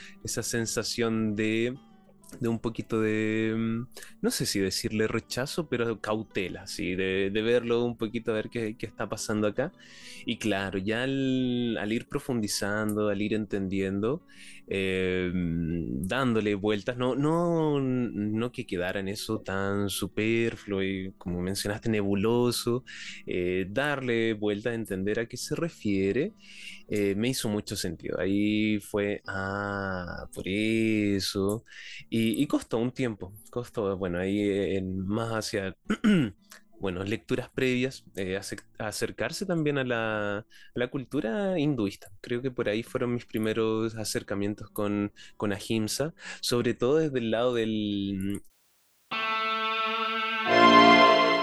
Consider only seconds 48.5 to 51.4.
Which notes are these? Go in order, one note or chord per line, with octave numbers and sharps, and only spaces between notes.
A3
A#1 F4 E5 C6